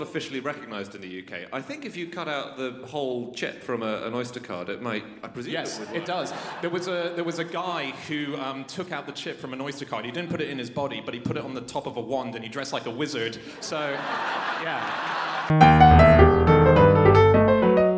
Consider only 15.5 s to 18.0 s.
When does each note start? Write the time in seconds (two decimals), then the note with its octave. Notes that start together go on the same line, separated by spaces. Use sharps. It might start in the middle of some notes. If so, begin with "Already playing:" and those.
Already playing: D#3
15.61 D#2 G5
15.80 F#5
15.90 E1
15.99 E5
16.18 E1 G4
16.47 D#3 A4
16.66 C5
16.76 G2 B4
16.95 A4
17.05 G1 G4
17.15 A4
17.34 A3 D#5
17.48 C5
17.62 F#3 B4
17.77 D#5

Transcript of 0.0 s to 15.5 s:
officially recognised in the UK. I think if you cut out the whole chip from a, an Oyster card, it might. I presume. Yes, it, would it does. There was a there was a guy who um, took out the chip from an Oyster card. He didn't put it in his body, but he put it on the top of a wand, and he dressed like a wizard. So, yeah,